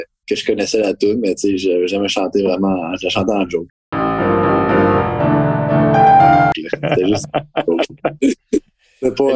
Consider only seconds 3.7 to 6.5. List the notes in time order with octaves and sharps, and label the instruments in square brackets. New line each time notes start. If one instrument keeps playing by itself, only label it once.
[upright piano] A1
G2 F3 A#3
A1
G2 F3 A#3
E1
E2 D3 A3 D4
E1
E2 D3 A3 D4
F1 G5
G5
E2 D3 F5
F5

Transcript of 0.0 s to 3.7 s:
que je connaissais la tune, mais tu sais, j'avais jamais chanté vraiment. Je la chantais en joke.